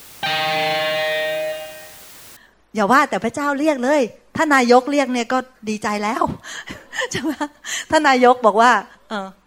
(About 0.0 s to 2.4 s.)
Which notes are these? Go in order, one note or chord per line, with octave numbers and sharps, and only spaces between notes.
D#5 G5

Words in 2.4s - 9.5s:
อย่าว่าแต่พระเจ้าเรียกเลยถ้านายกเรียกเนี่ยก็ดีใจแล้วใช่ไหมถ้านายกบอกว่าเออ